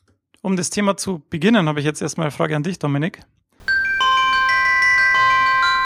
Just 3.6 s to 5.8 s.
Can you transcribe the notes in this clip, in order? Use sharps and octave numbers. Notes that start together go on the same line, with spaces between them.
G6
D7
C6
D7
G6
B6
B6
B6
G6
C6
D7
G6
F6